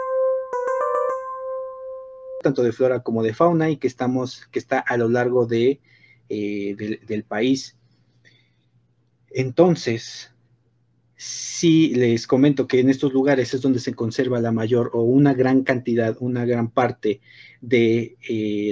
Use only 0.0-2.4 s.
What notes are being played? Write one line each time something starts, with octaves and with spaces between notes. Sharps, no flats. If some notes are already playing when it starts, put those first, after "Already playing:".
Already playing: C5
B4
C5
D5
D5
C5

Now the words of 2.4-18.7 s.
tanto de flora como de fauna, y que estamos, que está a lo largo de, eh, del país. Entonces, sí les comento que en estos lugares es donde se conserva la mayor o una gran cantidad, una gran parte de eh,